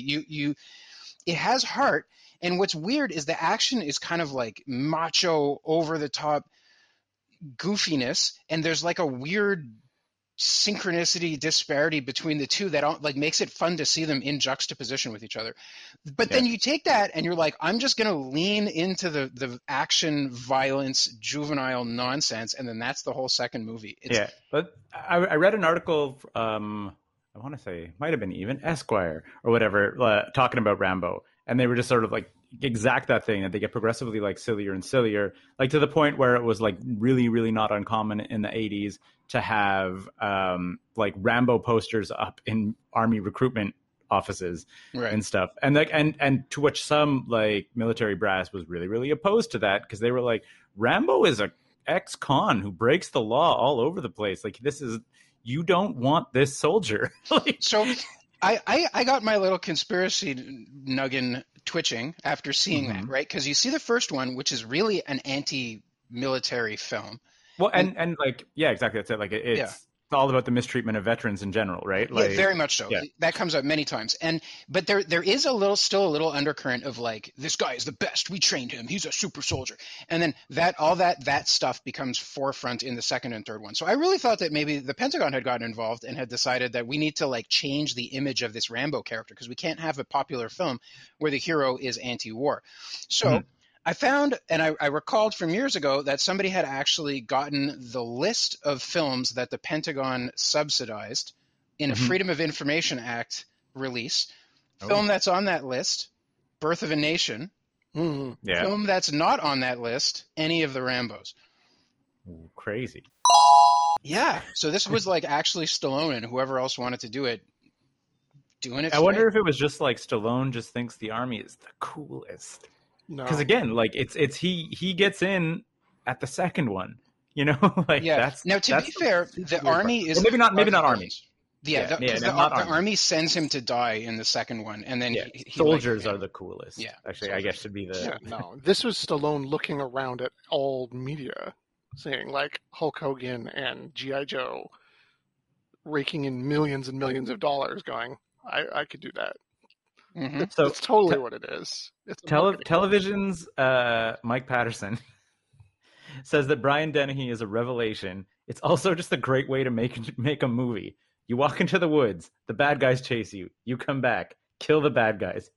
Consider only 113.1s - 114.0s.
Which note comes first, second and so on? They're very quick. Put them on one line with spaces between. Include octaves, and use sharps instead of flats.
B5 F5 G#5